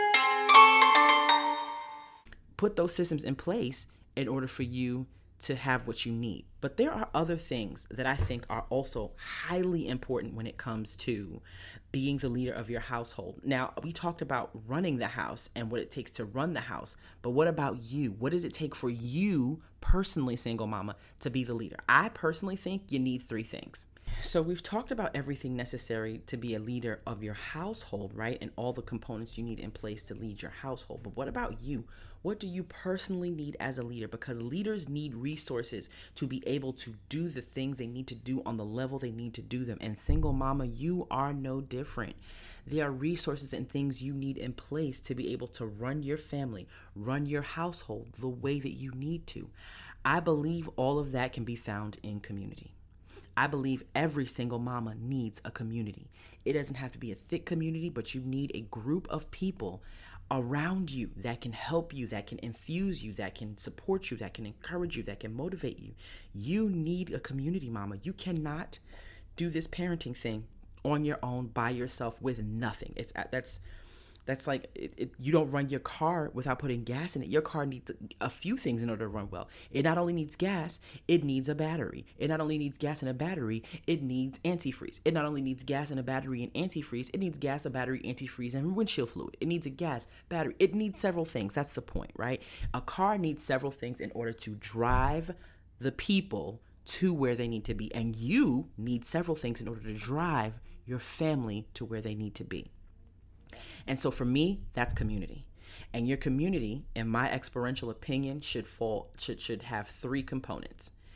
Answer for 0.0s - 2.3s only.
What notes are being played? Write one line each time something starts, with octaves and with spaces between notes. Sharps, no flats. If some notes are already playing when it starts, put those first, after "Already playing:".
Already playing: G#4
C4
D6
A4 C#6
C6
D4
C6
A#5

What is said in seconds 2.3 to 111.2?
put those systems in place in order for you to have what you need. But there are other things that I think are also highly important when it comes to being the leader of your household. Now, we talked about running the house and what it takes to run the house, but what about you? What does it take for you personally, single mama, to be the leader? I personally think you need three things. So, we've talked about everything necessary to be a leader of your household, right? And all the components you need in place to lead your household. But what about you? What do you personally need as a leader? Because leaders need resources to be able to do the things they need to do on the level they need to do them. And, single mama, you are no different. There are resources and things you need in place to be able to run your family, run your household the way that you need to. I believe all of that can be found in community. I believe every single mama needs a community. It doesn't have to be a thick community, but you need a group of people around you that can help you, that can infuse you, that can support you, that can encourage you, that can motivate you. You need a community, mama. You cannot do this parenting thing on your own by yourself with nothing. It's that's that's like it, it, you don't run your car without putting gas in it. Your car needs a few things in order to run well. It not only needs gas, it needs a battery. It not only needs gas and a battery, it needs antifreeze. It not only needs gas and a battery and antifreeze, it needs gas, a battery, antifreeze, and windshield fluid. It needs a gas, battery. It needs several things. That's the point, right? A car needs several things in order to drive the people to where they need to be. And you need several things in order to drive your family to where they need to be. And so for me, that's community. And your community, in my experiential opinion, should fall should should have three components.